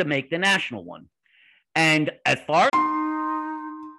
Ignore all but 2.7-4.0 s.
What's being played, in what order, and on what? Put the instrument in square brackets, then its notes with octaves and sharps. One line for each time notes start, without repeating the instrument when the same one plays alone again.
[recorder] D#4 [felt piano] C6